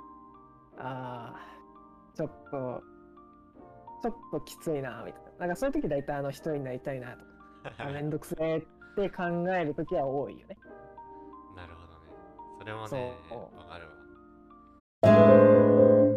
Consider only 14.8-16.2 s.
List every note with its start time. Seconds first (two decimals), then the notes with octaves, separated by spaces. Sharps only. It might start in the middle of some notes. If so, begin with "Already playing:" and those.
15.03 A2 G#3 D4 E5
15.16 B4
15.28 C5
15.53 B4
15.77 C5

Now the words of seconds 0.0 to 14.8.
あー、ちょっと、ちょっときついな、みたいな。なんかそういう時大体あの一人になりたいなとか、あめんどくせえって考える時は多いよね。なるほどね。それもね、わかるわ。